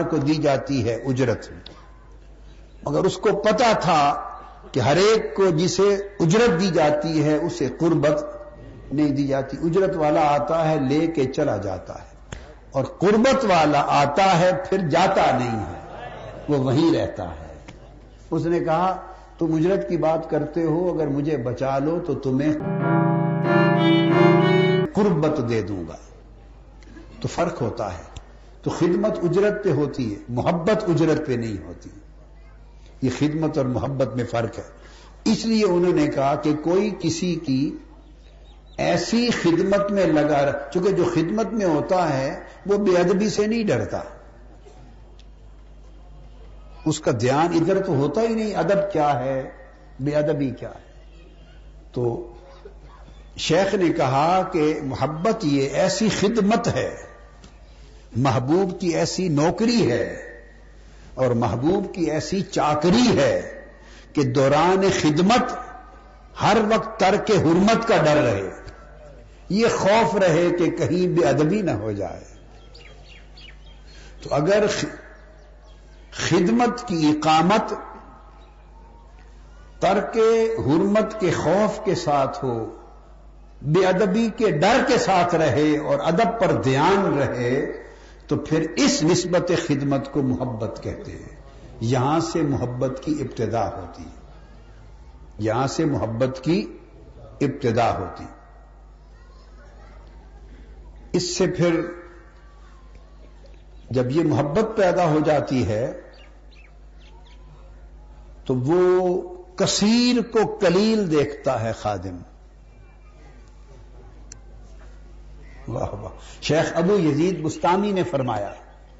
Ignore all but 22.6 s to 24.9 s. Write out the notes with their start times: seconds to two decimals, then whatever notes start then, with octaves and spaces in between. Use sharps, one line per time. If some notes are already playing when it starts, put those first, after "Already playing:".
Already playing: C#3 E3 G3
22.80 C#3 E3 G3
23.44 C#3 E3 G3 F4
23.77 E4
24.09 C#3 E3 G3 F4
24.42 F#4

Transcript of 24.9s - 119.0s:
قربت دے دوں گا. تو فرق ہوتا ہے۔ تو خدمت اجرت پہ ہوتی ہے، محبت اجرت پہ نہیں ہوتی۔ یہ خدمت اور محبت میں فرق ہے۔ اس لیے انہوں نے کہا کہ کوئی کسی کی ایسی خدمت میں لگا رہا چونکہ جو خدمت میں ہوتا ہے، وہ بے ادبی سے نہیں ڈرتا۔ اس کا دھیان ادھر تو ہوتا ہی نہیں، ادب کیا ہے؟ بے ادبی کیا ہے؟ تو شیخ نے کہا کہ محبت یہ ایسی خدمت ہے، محبوب کی ایسی نوکری ہے اور محبوب کی ایسی چاکری ہے کہ دوران خدمت ہر وقت ترک حرمت کا ڈر رہے۔ یہ خوف رہے کہ کہیں بے ادبی نہ ہو جائے۔ تو اگر خدمت کی اقامت ترک حرمت کے خوف کے ساتھ ہو، بے ادبی کے ڈر کے ساتھ رہے اور ادب پر دھیان رہے، تو پھر اس نسبت خدمت کو محبت کہتے ہیں۔ یہاں سے محبت کی ابتدا ہوتی یہاں سے محبت کی ابتدا ہوتی اس سے پھر جب یہ محبت پیدا ہو جاتی ہے، تو وہ کثیر کو کلیل دیکھتا ہے خادم۔ واہ واہ۔ شیخ ابو یزید مستانی نے فرمایا